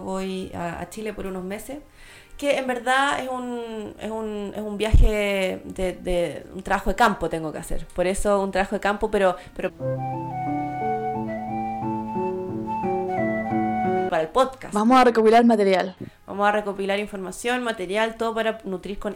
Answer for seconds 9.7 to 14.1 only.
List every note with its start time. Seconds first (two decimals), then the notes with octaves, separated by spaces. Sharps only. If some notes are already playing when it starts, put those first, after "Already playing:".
Already playing: E3
9.79 C3 C5
9.96 G5
10.12 E3 A5
10.30 F#5
10.47 D4
10.81 A3
11.14 A2 A5
11.26 E5
11.37 F#5
11.48 A2 G5
11.82 A2 A5
12.05 A5
12.15 F#3
12.49 A2
12.66 A5
12.83 F#3 G5
13.07 F#5
13.17 A2 E5
13.44 G5
13.50 A2 F#5
13.84 F#3